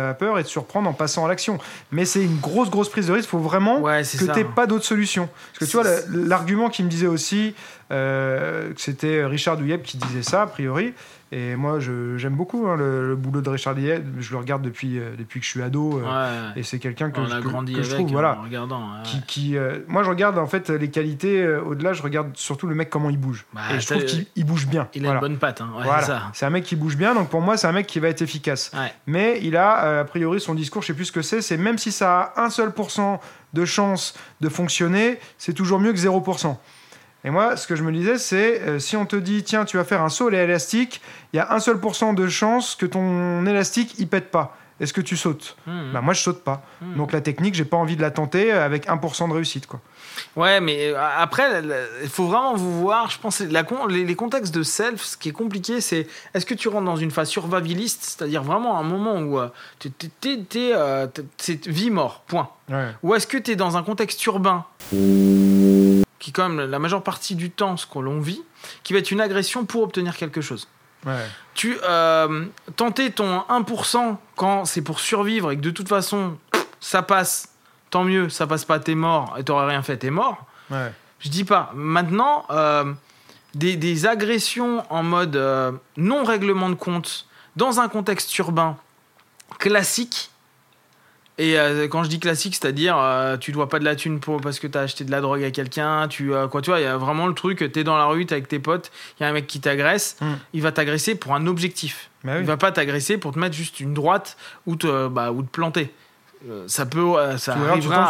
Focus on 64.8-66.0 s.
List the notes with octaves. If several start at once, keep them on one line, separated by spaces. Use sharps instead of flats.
G2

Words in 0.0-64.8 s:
la vapeur et de surprendre en passant à l'action. Mais c'est une grosse grosse prise de risque. Il faut vraiment que ça. tu pas d'autre solution. Parce que tu vois, l'argument qui me disait aussi euh, c'était Richard Douyeb qui disait ça, a priori. Et moi, j'aime beaucoup hein, le, le boulot de Richard Douyeb. Je le regarde depuis, euh, depuis que je suis ado. euh, Ouais. Et c'est quelqu'un que, je- a que- grandi que je trouve, en voilà, regardant. ouais. qui, qui, moi, je regarde en fait les qualités. Au-delà, je regarde surtout le mec comment il bouge. Bah, et je trouve qu'il il bouge bien. Il a une bonne patte, hein. ouais, Voilà. c'est un mec qui bouge bien, donc pour moi, c'est un mec qui va être efficace. Mais il a, a priori, son discours, je sais plus ce que c'est, c'est même si ça a un seul pourcent de chance de fonctionner, c'est toujours mieux que 0%. Et moi, ce que je me disais, c'est euh, si on te dit, tiens, tu vas faire un saut à l'élastique, il y a un seul pourcent de chance que ton élastique, il pète pas. Est-ce que tu sautes Mhm. Bah moi, je saute pas. Mhm. Donc la technique, j'ai pas envie de la tenter avec 1% de réussite, quoi. Ouais, mais euh, après, il faut vraiment vous voir. Je pense la con- les, les contextes de self, ce qui est compliqué, c'est est-ce que tu rentres dans une phase survivaliste, c'est-à-dire vraiment un moment où euh, t'es- t'es- t'es- t'es, euh, t'es- c'est vie-mort, point. Ouais. Ou est-ce que tu es dans un contexte urbain,